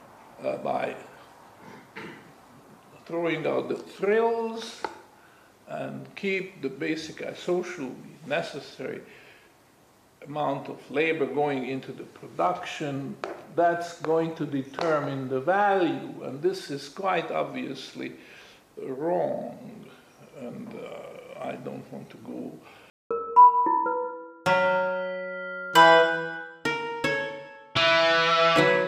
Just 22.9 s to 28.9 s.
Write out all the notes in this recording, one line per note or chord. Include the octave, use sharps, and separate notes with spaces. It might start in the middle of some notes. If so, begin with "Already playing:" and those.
A#4
B5
E4
B4
F#3 F6 B6
E3 B4 F#6 G6
A#4
A4 C#5
E3 D6
F#3 B4 C#5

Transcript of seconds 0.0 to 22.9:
uh, by throwing out the frills and keep the basic uh, socially necessary amount of labor going into the production that's going to determine the value and this is quite obviously wrong and uh, I don't want to go